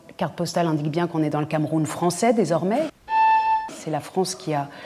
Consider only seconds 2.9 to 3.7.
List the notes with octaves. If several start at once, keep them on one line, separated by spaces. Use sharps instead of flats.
A5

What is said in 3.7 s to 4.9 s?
C'est la France qui a